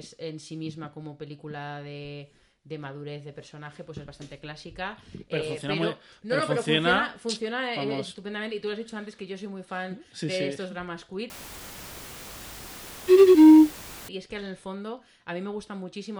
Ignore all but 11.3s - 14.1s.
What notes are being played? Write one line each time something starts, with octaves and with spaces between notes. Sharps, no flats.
F#4
G4
F#4
D#4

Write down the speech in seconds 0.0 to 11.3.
es en sí misma como película de de madurez de personaje, pues es bastante clásica. Pero eh, funciona pero- muy- no, pero no, pero funciona- funciona, funciona, vamos. estupendamente. Y tú lo has dicho antes que yo soy muy fan Sí, de sí. estos dramas queer.